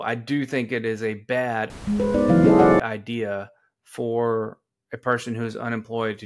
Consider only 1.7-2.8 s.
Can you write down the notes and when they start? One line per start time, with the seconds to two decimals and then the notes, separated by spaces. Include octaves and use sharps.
1.87 G#3
2.00 B4 C5
2.14 B3 D#4 D5
2.28 C#3 E3 F#3 E4 F5
2.43 C#4 E4 G#4 A4 C5 D#5
2.59 F#4 D5 F#5